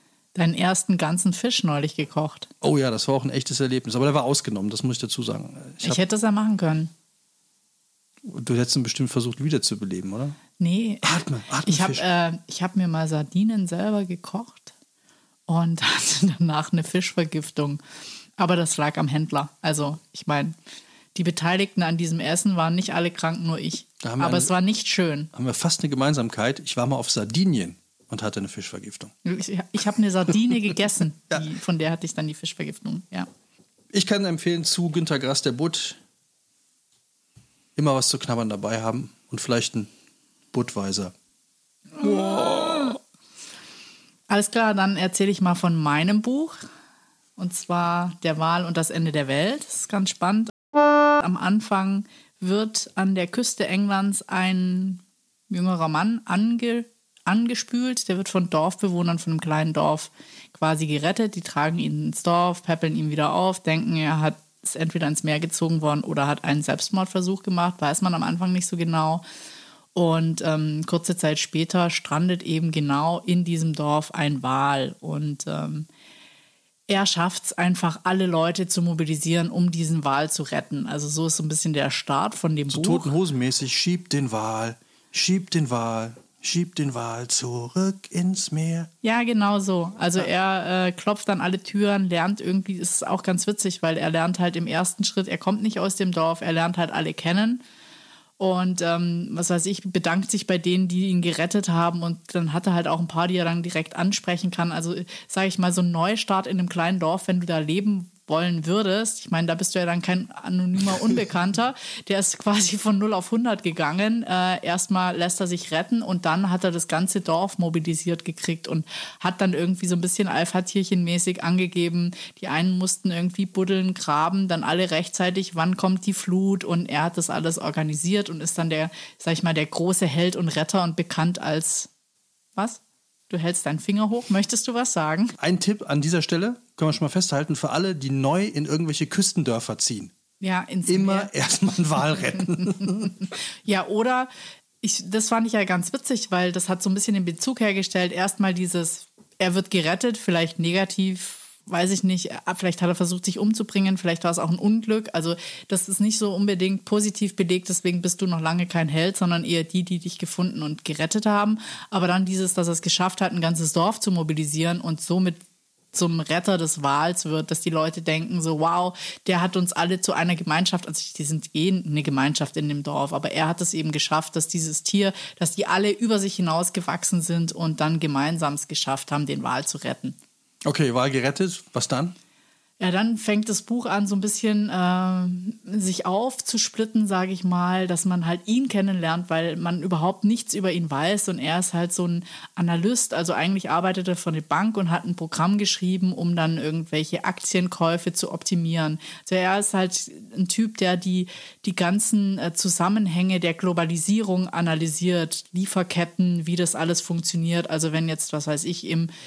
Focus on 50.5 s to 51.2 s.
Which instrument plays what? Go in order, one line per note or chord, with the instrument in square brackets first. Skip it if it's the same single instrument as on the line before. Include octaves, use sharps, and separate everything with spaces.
[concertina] D4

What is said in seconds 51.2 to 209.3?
Am Anfang wird an der Küste Englands ein jüngerer Mann ange, angespült. Der wird von Dorfbewohnern von einem kleinen Dorf quasi gerettet. Die tragen ihn ins Dorf, peppeln ihn wieder auf, denken, er hat ist entweder ins Meer gezogen worden oder hat einen Selbstmordversuch gemacht, weiß man am Anfang nicht so genau. Und ähm, kurze Zeit später strandet eben genau in diesem Dorf ein Wal. Und ähm, er schafft es einfach, alle Leute zu mobilisieren, um diesen Wal zu retten. Also so ist so ein bisschen der Start von dem so Buch. Toten Hosenmäßig, schiebt den Wal, schiebt den Wal, schiebt den Wal zurück ins Meer. Ja, genau so. Also er äh, klopft an alle Türen, lernt irgendwie, ist auch ganz witzig, weil er lernt halt im ersten Schritt, er kommt nicht aus dem Dorf, er lernt halt alle kennen und ähm, was weiß ich, bedankt sich bei denen, die ihn gerettet haben. Und dann hat er halt auch ein paar, die er dann direkt ansprechen kann. Also, sage ich mal, so ein Neustart in einem kleinen Dorf, wenn du da leben wollen würdest, ich meine, da bist du ja dann kein anonymer Unbekannter, der ist quasi von 0 auf 100 gegangen. Äh, erstmal lässt er sich retten und dann hat er das ganze Dorf mobilisiert gekriegt und hat dann irgendwie so ein bisschen Alpha-Tierchen-mäßig angegeben, die einen mussten irgendwie buddeln, graben, dann alle rechtzeitig, wann kommt die Flut und er hat das alles organisiert und ist dann der, sag ich mal, der große Held und Retter und bekannt als was? Du hältst deinen Finger hoch. Möchtest du was sagen? Ein Tipp an dieser Stelle, können wir schon mal festhalten, für alle, die neu in irgendwelche Küstendörfer ziehen. Ja, ins Immer erstmal einen Wal retten. ja, oder ich, das fand ich ja ganz witzig, weil das hat so ein bisschen den Bezug hergestellt. Erstmal dieses, er wird gerettet, vielleicht negativ weiß ich nicht, äh, vielleicht hat er versucht, sich umzubringen, vielleicht war es auch ein Unglück. Also das ist nicht so unbedingt positiv belegt, deswegen bist du noch lange kein Held, sondern eher die, die dich gefunden und gerettet haben. Aber dann dieses, dass er es geschafft hat, ein ganzes Dorf zu mobilisieren und somit zum Retter des Wals wird, dass die Leute denken so, wow, der hat uns alle zu einer Gemeinschaft, also die sind eh eine Gemeinschaft in dem Dorf, aber er hat es eben geschafft, dass dieses Tier, dass die alle über sich hinaus gewachsen sind und dann gemeinsam es geschafft haben, den Wal zu retten. Okay, Wahl gerettet. Was dann? Ja, dann fängt das Buch an, so ein bisschen äh, sich aufzusplitten, sage ich mal, dass man halt ihn kennenlernt, weil man überhaupt nichts über ihn weiß und er ist halt so ein Analyst, also eigentlich arbeitet er für eine Bank und hat ein Programm geschrieben, um dann irgendwelche Aktienkäufe zu optimieren. Also er ist halt ein Typ, der die, die ganzen äh, Zusammenhänge der Globalisierung analysiert, Lieferketten, wie das alles funktioniert. Also wenn jetzt, was weiß ich, im,